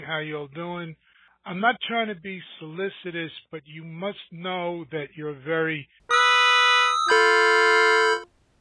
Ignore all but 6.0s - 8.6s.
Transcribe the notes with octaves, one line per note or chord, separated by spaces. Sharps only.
B4 D#6 E6
F4 A4 B5 G6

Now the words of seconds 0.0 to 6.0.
How y'all doing? I'm not trying to be solicitous, but you must know that your very